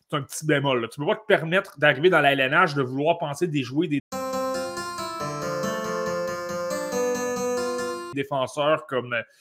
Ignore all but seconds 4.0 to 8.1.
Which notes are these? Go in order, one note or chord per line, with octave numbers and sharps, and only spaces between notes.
C4
C4
F4
F4
E4
D3
F3
A3
F3
F3
F3
F3
D4
B3
B3
B3
F4
F4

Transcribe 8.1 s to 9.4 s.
défenseurs comme